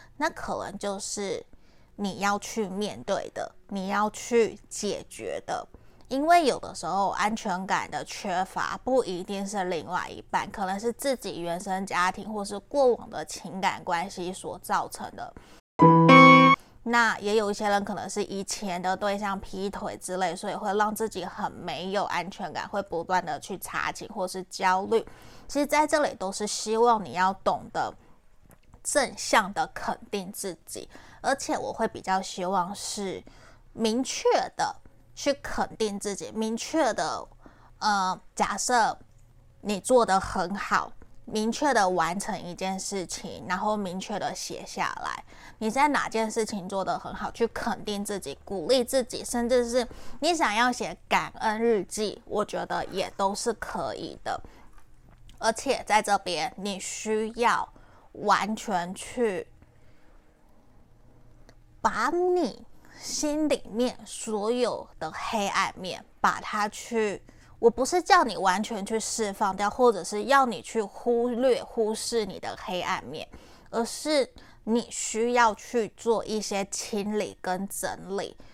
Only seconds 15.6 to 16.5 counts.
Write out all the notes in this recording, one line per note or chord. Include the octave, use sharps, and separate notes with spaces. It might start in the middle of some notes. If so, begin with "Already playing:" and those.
E3 B5
C4 C#6